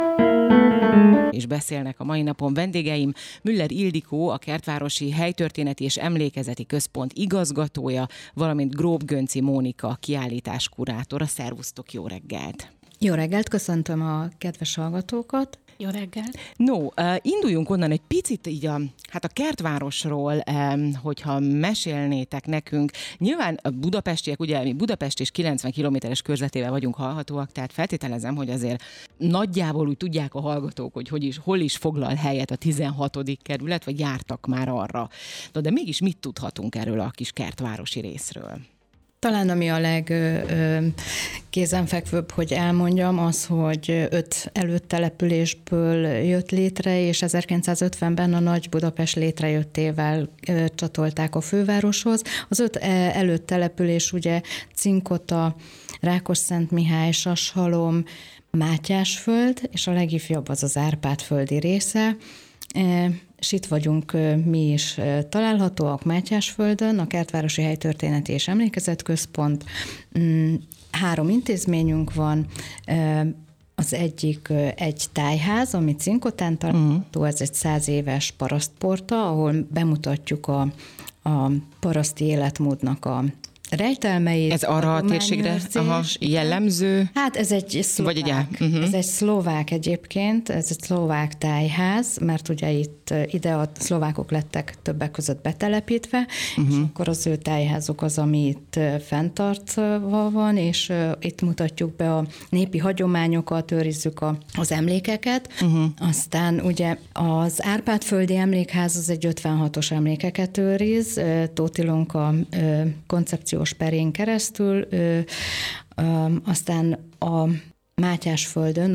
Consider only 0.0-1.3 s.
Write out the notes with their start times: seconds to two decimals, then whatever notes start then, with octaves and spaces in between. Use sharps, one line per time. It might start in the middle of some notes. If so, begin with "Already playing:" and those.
Already playing: E4
0.19 A#3 E4
0.50 A3 B3
0.71 A#3
0.82 A3
0.92 G#3
1.13 D4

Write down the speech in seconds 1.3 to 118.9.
is beszélnek a mai napon vendégeim. Müller Ildikó, a Kertvárosi Helytörténeti és Emlékezeti Központ igazgatója, valamint Grób Gönci Mónika kiállítás kurátora. Szervusztok, jó reggelt! Jó reggelt, köszöntöm a kedves hallgatókat. Jó reggel. No, induljunk onnan egy picit így a, hát a kertvárosról, hogyha mesélnétek nekünk. Nyilván a budapestiek, ugye mi Budapest és 90 kilométeres körzetével vagyunk hallhatóak, tehát feltételezem, hogy azért nagyjából úgy tudják a hallgatók, hogy, hogy is, hol is foglal helyet a 16. kerület, vagy jártak már arra. De, de mégis mit tudhatunk erről a kis kertvárosi részről? Talán ami a legkézenfekvőbb, hogy elmondjam, az, hogy öt előttelepülésből jött létre, és 1950-ben a Nagy Budapest létrejöttével csatolták a fővároshoz. Az öt előttelepülés ugye Cinkota, Rákosszent Mihály, Sashalom, Mátyásföld, és a legifjabb az az Árpádföldi része és itt vagyunk mi is találhatóak Mátyásföldön, a Kertvárosi Helytörténeti és Emlékezetközpont. Mm, három intézményünk van, az egyik egy tájház, ami Cinkotán található, uh-huh. ez egy száz éves parasztporta, ahol bemutatjuk a, a paraszti életmódnak a rejtelmeit. Ez arra a térségre aha, jellemző? Hát ez egy szlovák, Vagy egy, uh-huh. ez egy szlovák egyébként, ez egy szlovák tájház, mert ugye itt ide a szlovákok lettek többek között betelepítve, uh-huh. és akkor az ő tájházuk az, ami itt fenntartva van, és itt mutatjuk be a népi hagyományokat, őrizzük a, az emlékeket. Uh-huh. Aztán ugye az Árpád-földi emlékház az egy 56-os emlékeket őriz, Tótilonka koncepció petíciós perén keresztül, aztán a Mátyásföldön,